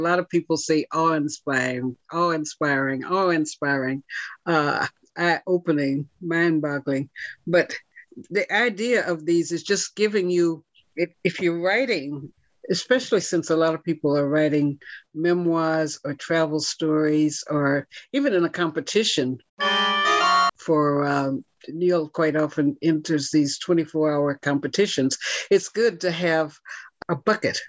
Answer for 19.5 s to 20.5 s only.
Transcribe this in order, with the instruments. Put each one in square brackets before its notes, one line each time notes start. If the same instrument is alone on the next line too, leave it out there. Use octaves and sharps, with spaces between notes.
[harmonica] G3 G#3 [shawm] D5 [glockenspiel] A6 G7
[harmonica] E4 F4 G#4 [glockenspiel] D#6 A#6
[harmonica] F#3 F6 [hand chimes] F5 C6 C#6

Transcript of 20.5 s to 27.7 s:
for. Um, Neil quite often enters these 24 hour competitions. It's good to have a bucket